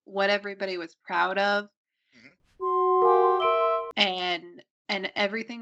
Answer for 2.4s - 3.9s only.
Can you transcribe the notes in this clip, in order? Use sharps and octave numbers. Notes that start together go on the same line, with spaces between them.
F#4 C6
G4 A#4 F5 G#5
A#4 E5 D7 G7